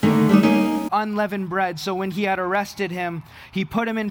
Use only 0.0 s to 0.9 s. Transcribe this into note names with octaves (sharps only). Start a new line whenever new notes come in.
D3 D#3 A3 A#3
G3 A3 D4 D#4
A#3 C#4 D#4